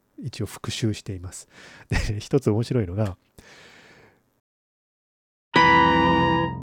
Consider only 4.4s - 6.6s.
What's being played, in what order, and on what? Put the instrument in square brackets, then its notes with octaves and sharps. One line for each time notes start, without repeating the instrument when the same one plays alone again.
[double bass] F1 C2 [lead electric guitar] E3 [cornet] A#5 [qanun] B5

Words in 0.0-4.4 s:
一応復習しています。で一つ面白いのが